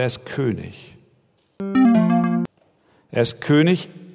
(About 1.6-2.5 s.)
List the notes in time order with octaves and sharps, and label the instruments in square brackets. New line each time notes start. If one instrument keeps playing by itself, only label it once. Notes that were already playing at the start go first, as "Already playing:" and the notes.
Already playing: [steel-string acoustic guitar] G3
[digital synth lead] C4
A#3
[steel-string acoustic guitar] F3 [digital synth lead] A3
[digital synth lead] A#3
A#3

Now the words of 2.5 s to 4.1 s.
Er ist König